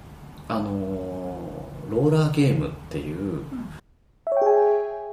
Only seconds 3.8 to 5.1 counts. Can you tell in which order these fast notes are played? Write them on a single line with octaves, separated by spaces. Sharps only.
E5 C#5 G5 G#4 G#5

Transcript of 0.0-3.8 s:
あのローラーゲームっていう